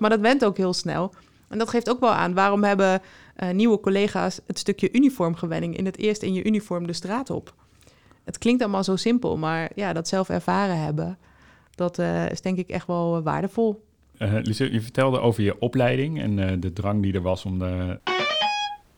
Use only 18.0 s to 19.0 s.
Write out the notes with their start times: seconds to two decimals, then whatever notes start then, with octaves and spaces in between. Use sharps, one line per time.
18.08 F#4
18.19 D5
18.31 D#5
18.42 G#5